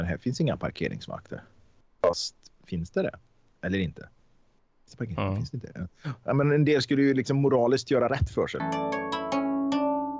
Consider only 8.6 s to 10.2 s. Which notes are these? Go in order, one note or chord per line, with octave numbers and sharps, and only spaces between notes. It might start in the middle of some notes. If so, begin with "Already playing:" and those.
Already playing: F#2 E3 A3 A4
D5
C#5
E4
C#4
D4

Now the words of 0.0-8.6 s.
här finns inga parkeringsvakter. Fast finns det det? Eller inte? Finns det parkering? Finns det inte? Ja, men en del skulle ju liksom moraliskt göra rätt för sig.